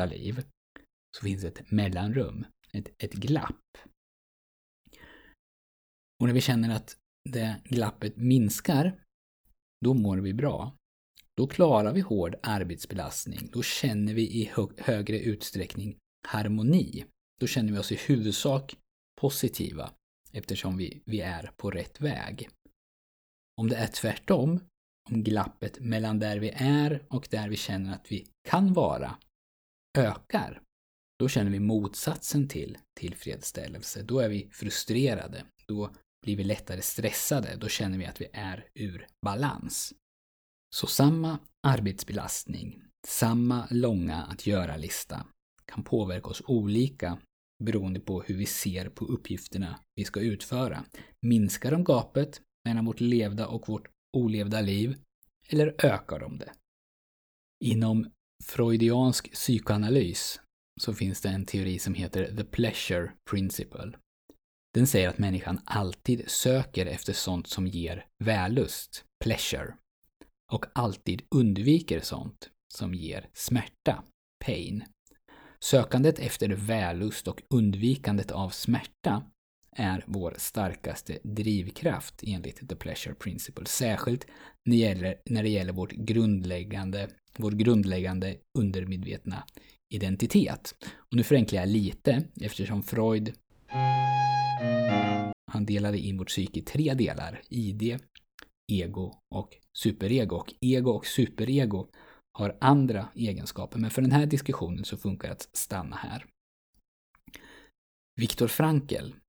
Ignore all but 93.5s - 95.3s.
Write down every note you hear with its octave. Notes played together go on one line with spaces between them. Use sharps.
C3 G#5
A#2 D#5
G#2 F5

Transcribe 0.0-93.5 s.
liv, så finns ett mellanrum, ett, ett glapp. Och när vi känner att det glappet minskar, då mår vi bra. Då klarar vi hård arbetsbelastning. Då känner vi i hö högre utsträckning harmoni. Då känner vi oss i huvudsak positiva eftersom vi, vi är på rätt väg. Om det är tvärtom, om glappet mellan där vi är och där vi känner att vi kan vara ökar, då känner vi motsatsen till tillfredsställelse. Då är vi frustrerade. Då blir vi lättare stressade. Då känner vi att vi är ur balans. Så samma arbetsbelastning, samma långa att göra-lista kan påverka oss olika beroende på hur vi ser på uppgifterna vi ska utföra. Minskar de gapet mellan vårt levda och vårt olevda liv? Eller ökar de det? Inom freudiansk psykoanalys så finns det en teori som heter the pleasure principle. Den säger att människan alltid söker efter sånt som ger vällust, pleasure och alltid undviker sånt som ger smärta, pain. Sökandet efter vällust och undvikandet av smärta är vår starkaste drivkraft enligt The Pleasure Principle, särskilt när det gäller, när det gäller vårt grundläggande, vår grundläggande undermedvetna identitet. Och nu förenklar jag lite eftersom Freud